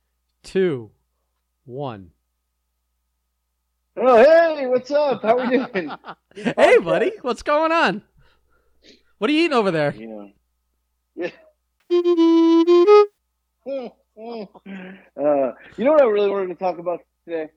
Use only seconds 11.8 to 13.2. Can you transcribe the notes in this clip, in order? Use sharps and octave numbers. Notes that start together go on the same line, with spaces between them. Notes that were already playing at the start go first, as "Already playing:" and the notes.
F4
F4
E4
F4
G#4